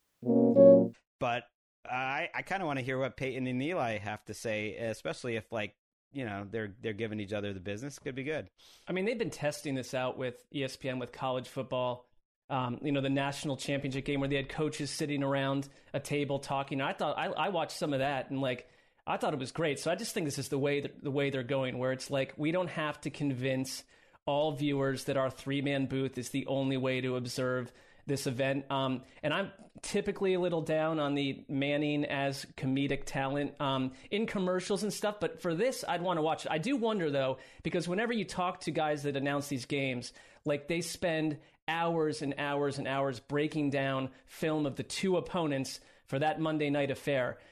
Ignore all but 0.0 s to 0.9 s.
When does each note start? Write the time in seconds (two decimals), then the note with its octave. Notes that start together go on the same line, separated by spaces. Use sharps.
0.22 B2 A#3 C#4
0.52 A#2 F#3 C#4 C#5